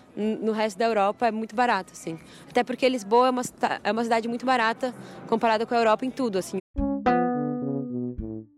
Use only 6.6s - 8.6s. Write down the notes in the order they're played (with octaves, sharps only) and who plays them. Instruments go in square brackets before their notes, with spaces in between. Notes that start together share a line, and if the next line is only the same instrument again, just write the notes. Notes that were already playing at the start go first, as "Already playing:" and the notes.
[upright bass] G#3 [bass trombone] C#4
[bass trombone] F3 [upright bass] B3
[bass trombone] D3
C#3
B2
[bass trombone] A2 [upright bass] D4